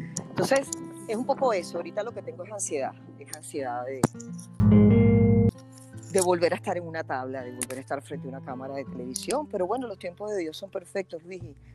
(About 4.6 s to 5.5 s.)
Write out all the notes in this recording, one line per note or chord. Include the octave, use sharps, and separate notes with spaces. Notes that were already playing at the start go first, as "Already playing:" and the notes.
Already playing: A#1 G#2
G#3
A#3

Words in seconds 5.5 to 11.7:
de volver a estar en una tabla, de volver a estar frente a una cámara de televisión. Pero bueno, los tiempos de Dios son perfectos, Luis, y